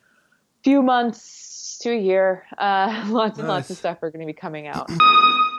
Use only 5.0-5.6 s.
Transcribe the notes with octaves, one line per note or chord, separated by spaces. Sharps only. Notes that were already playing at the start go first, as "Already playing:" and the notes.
Already playing: D#6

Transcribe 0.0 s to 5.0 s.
few months to a year. Uh, lots and lots of stuff are going to be coming out.